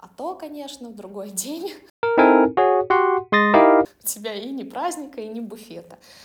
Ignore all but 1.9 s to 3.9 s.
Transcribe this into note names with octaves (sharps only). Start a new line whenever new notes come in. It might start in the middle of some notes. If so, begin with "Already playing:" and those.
A#4
C4 D#4 E4 A4 A#4 G#5
F#4 G#4 C#5
F#4 G4 F#5 C6
G#3 C6 D#6 A6 A#6
D#4 E4 G4 A#4 D#5 F5